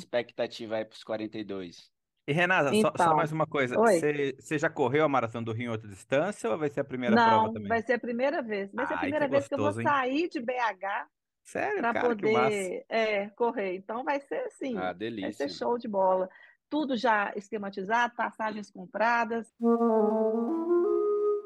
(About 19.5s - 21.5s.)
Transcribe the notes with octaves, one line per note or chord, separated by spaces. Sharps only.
A#3
A#3
A3
G#3
A3
A#3
E4
F4
G#4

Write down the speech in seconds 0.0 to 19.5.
expectativa aí para os 42? E Renata, só, só mais Então, uma coisa. oi. Você você já correu a Maratona do Rio em outra distância ou vai ser a primeira prova Não, também? vai ser a primeira vez. Vai ser a Ai, que primeira vez que eu vou gostoso, hein? sair de BH Sério, para cara, que massa. poder é, correr. Então vai ser Ah, assim, vai ser delícia. show de bola. Tudo já esquematizado, passagens compradas.